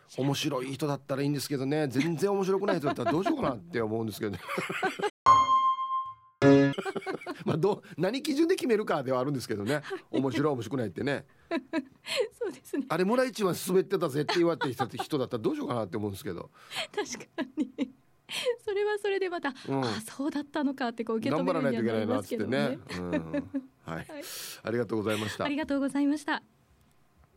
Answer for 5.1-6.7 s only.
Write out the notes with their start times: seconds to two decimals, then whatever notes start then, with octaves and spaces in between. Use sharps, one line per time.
5.26 C6
6.42 C#3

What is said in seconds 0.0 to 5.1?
面白い人だったらいいんですけどね。全然面白くない人だったらどうしようかなって思うんですけど、ね、